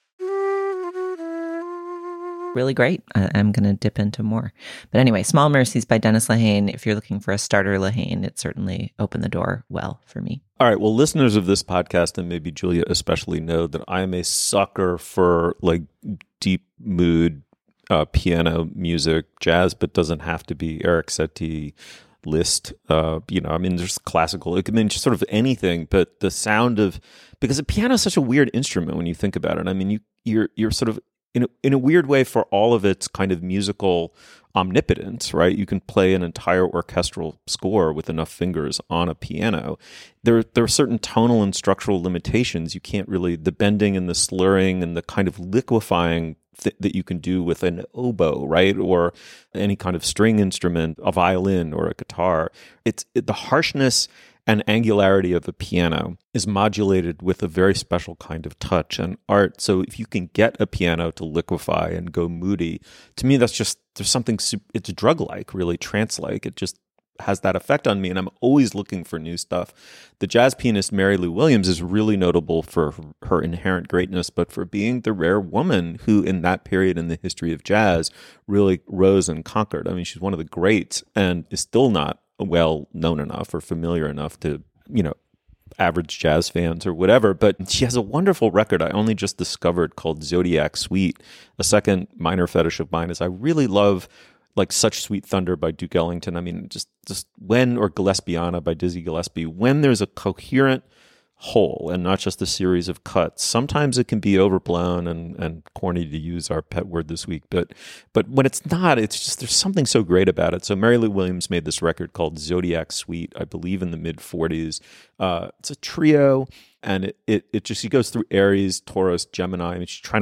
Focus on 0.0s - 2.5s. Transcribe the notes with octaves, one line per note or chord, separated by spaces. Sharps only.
F#4
G4
F#4
F4
F#4
E4
F4